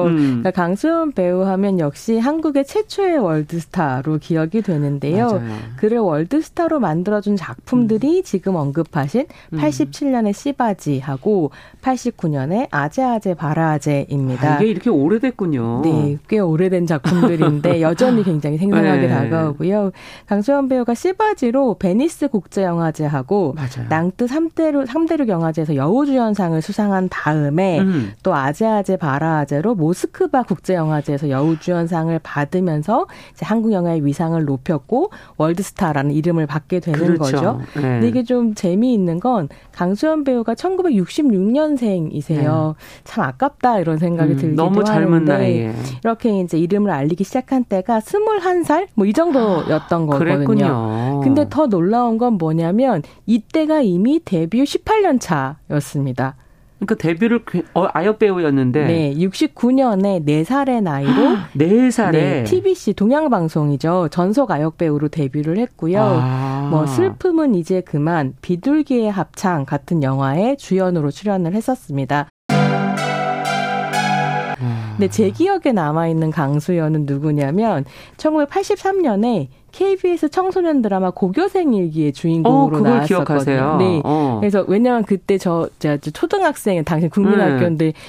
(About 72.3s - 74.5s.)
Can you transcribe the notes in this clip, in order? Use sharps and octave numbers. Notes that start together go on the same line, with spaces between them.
D3 G3 B3 F5 G5
E5 F#5
F5 G5
F#5 G#5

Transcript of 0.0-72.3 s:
음. 그러니까 강수연 배우 하면 역시 한국의 최초의 월드스타로 기억이 되는데요. 맞아요. 그를 월드스타로 만들어준 작품들이 음. 지금 언급하신 87년의 음. 씨받이하고 89년의 아제 아제 바라아제입니다. 아, 이게 이렇게 오래됐군요. 네, 꽤 오래된 작품들인데 여전히 굉장히 생생하게 네. 다가오고요. 강수연 배우가 씨받이로 베니스 국제 영화 영화제하고 맞아요. 낭트 3대륙 3대륙 영화제에서 여우주연상을 수상한 다음에 음. 또 아제아제 바라아제로 모스크바 국제 영화제에서 여우주연상을 받으면서 이제 한국 영화의 위상을 높였고 월드스타라는 이름을 받게 되는 그렇죠. 거죠. 네. 근데 이게 좀 재미있는 건 강수연 배우가 1966년생이세요. 네. 참 아깝다 이런 생각이 음, 들기도 너무 젊은 나이에 이렇게 이제 이름을 알리기 시작한 때가 21살 뭐 이 정도였던 거거든요. 그랬군요. 근데 더 놀라운 건 뭐냐면 왜냐하면 이때가 이미 데뷔 18년 차였습니다. 그러니까 데뷔를 어, 아역 배우였는데 네, 69년에 4살의 나이로 4살에 네, TBC 동양 방송이죠. 전속 아역 배우로 데뷔를 했고요. 아. 뭐 슬픔은 이제 그만 비둘기의 합창 같은 영화에 주연으로 출연을 했었습니다.